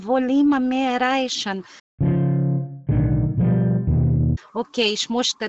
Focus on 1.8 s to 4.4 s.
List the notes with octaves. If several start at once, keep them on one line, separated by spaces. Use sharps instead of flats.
C#3 F3
B1 A2 D3 D#3
B2 F3 G3
D#2 B2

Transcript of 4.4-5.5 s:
Okay, ich möchte